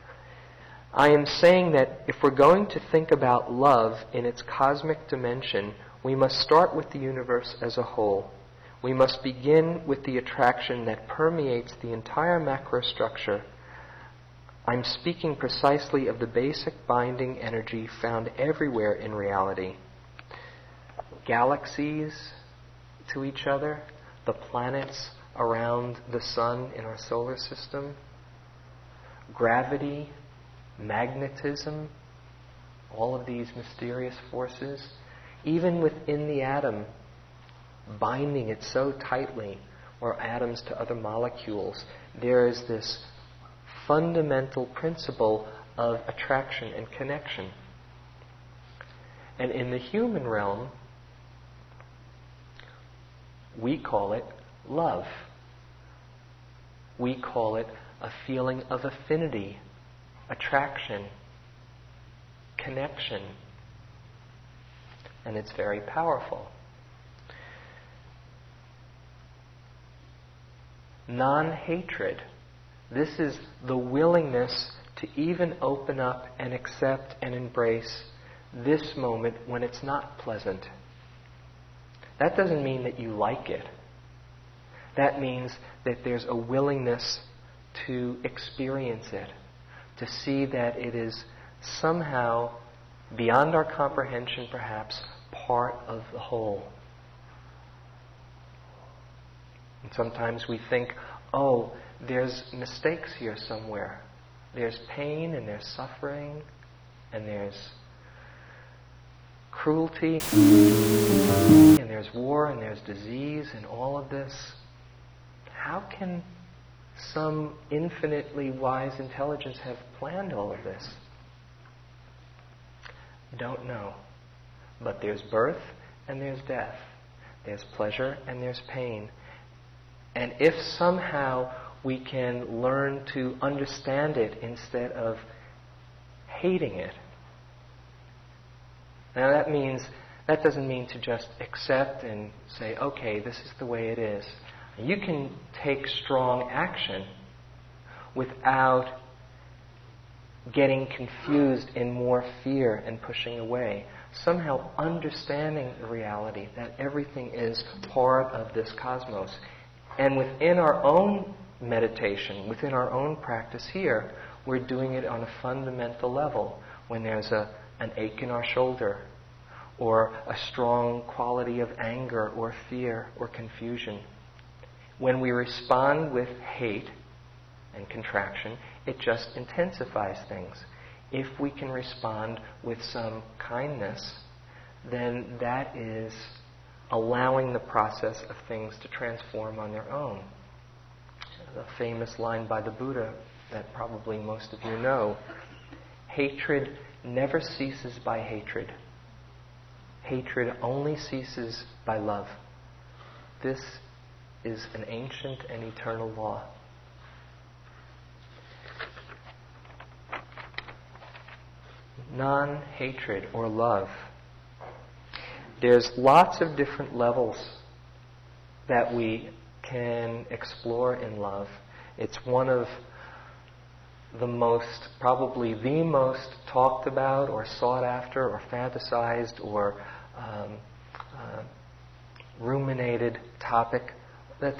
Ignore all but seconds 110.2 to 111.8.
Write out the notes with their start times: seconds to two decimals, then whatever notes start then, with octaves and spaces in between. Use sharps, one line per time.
110.32 A2 D#4
110.41 D4
110.50 G#3 D#4
110.71 A2
110.91 G#3
111.09 G3 D4
111.29 G2
111.38 E4
111.49 D#3 D#4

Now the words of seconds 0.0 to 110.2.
I am saying that if we're going to think about love in its cosmic dimension, we must start with the universe as a whole. We must begin with the attraction that permeates the entire macrostructure. I'm speaking precisely of the basic binding energy found everywhere in reality. Galaxies to each other, the planets around the sun in our solar system, gravity, magnetism, all of these mysterious forces, even within the atom, binding it so tightly, or atoms to other molecules, there is this fundamental principle of attraction and connection. And in the human realm, we call it love. We call it a feeling of affinity, attraction, connection. And it's very powerful. Non hatred. This is the willingness to even open up and accept and embrace this moment when it's not pleasant. That doesn't mean that you like it. That means that there's a willingness to experience it, to see that it is somehow beyond our comprehension, perhaps, part of the whole. And sometimes we think, oh, there's mistakes here somewhere. There's pain and there's suffering and there's cruelty